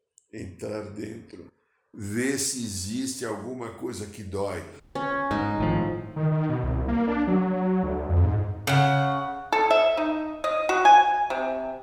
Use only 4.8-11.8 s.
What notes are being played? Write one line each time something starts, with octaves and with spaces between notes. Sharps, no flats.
C#4
G#2 D#4
G#1 A2 F3
D#3
D#3
B2
C2
A#3
D4
F#3
D2
F2
G#2
C#3 F#5
A4
E5
D#4
D#5
F#4
G#5
C3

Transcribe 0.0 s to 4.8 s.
entrar dentro ver se existe alguma coisa que dói,